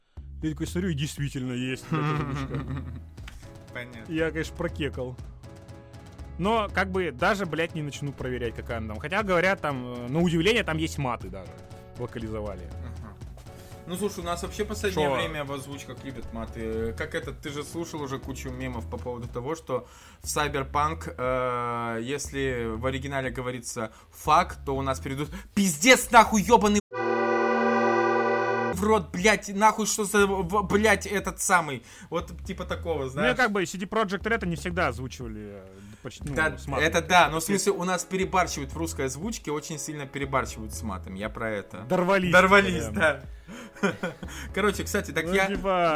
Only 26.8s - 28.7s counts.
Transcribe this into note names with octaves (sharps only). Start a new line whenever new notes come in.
A#2 G4 B4